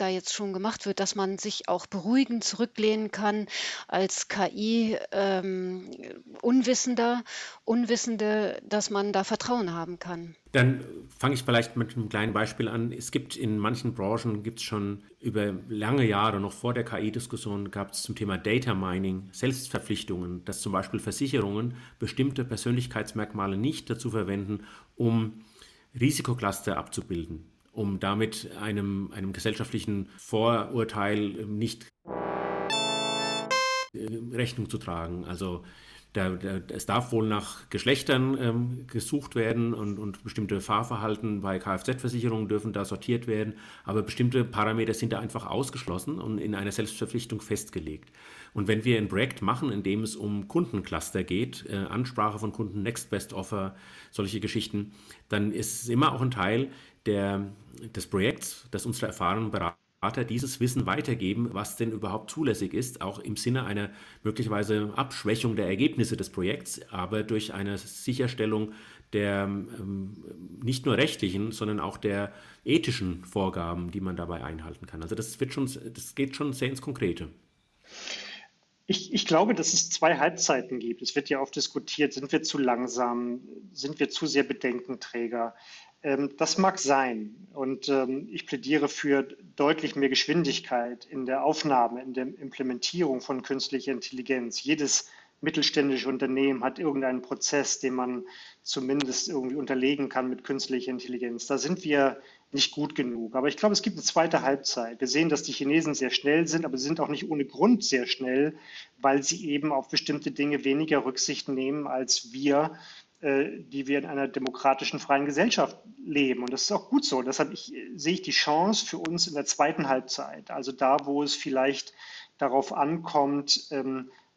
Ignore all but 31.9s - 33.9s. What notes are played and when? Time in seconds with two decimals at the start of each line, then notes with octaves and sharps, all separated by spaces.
32.07 B1 E3 G3
32.70 C#3 E3 A3 A5 A6
33.51 C5 C6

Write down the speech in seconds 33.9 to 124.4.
äh, Rechnung zu tragen. Also da, da, es darf wohl nach Geschlechtern ähm, gesucht werden und, und bestimmte Fahrverhalten bei Kfz-Versicherungen dürfen da sortiert werden, aber bestimmte Parameter sind da einfach ausgeschlossen und in einer Selbstverpflichtung festgelegt. Und wenn wir ein Projekt machen, in dem es um Kundencluster geht, äh, Ansprache von Kunden, Next Best Offer, solche Geschichten, dann ist es immer auch ein Teil der, des Projekts, das unsere erfahrenen Berater Berater dieses Wissen weitergeben, was denn überhaupt zulässig ist, auch im Sinne einer möglicherweise Abschwächung der Ergebnisse des Projekts, aber durch eine Sicherstellung der ähm, nicht nur rechtlichen, sondern auch der ethischen Vorgaben, die man dabei einhalten kann. Also das wird schon, das geht schon sehr ins Konkrete. Ich, ich, glaube, dass es zwei Halbzeiten gibt. Es wird ja oft diskutiert, sind wir zu langsam, sind wir zu sehr Bedenkenträger. Ähm, das mag sein. Und ähm, ich plädiere für deutlich mehr Geschwindigkeit in der Aufnahme, in der Implementierung von künstlicher Intelligenz. Jedes mittelständische Unternehmen hat irgendeinen Prozess, den man zumindest irgendwie unterlegen kann mit künstlicher Intelligenz. Da sind wir nicht gut genug. Aber ich glaube, es gibt eine zweite Halbzeit. Wir sehen, dass die Chinesen sehr schnell sind, aber sie sind auch nicht ohne Grund sehr schnell, weil sie eben auf bestimmte Dinge weniger Rücksicht nehmen als wir die wir in einer demokratischen, freien Gesellschaft leben. Und das ist auch gut so. Deshalb ich, sehe ich die Chance für uns in der zweiten Halbzeit, also da, wo es vielleicht darauf ankommt, ähm,